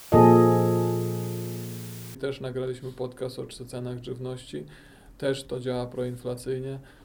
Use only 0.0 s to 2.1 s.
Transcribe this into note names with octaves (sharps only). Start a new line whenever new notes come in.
A#2 F3 G#4 A4 D#5